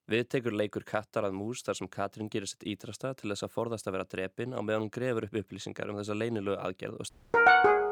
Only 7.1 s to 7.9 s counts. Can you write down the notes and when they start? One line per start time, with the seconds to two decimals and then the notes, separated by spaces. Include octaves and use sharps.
7.34 A#4
7.47 F#5
7.64 G#4